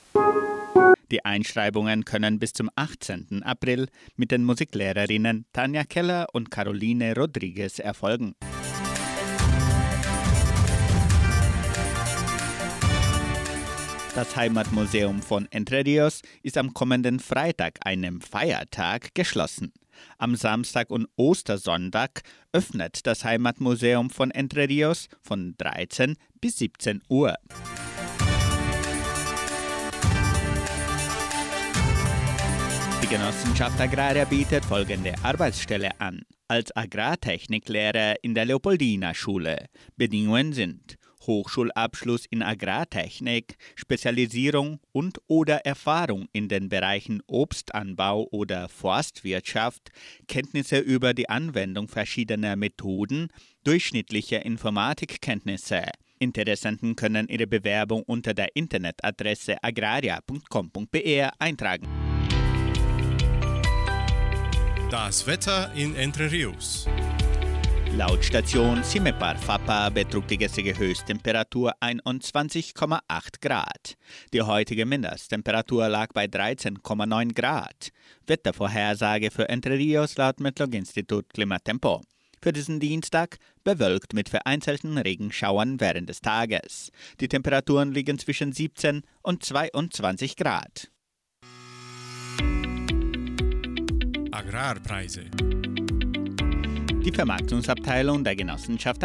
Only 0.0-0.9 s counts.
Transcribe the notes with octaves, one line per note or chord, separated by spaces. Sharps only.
G#4
F#4